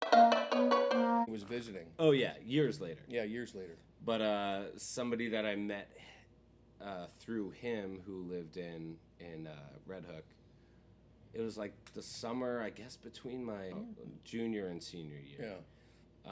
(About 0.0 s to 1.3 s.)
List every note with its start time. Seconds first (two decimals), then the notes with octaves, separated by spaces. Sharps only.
0.02 E5
0.12 A#3 D#5 F5
0.32 D5 E5
0.52 B3 C#5 D#5
0.71 B4 C#5
0.91 A#3 C5 D5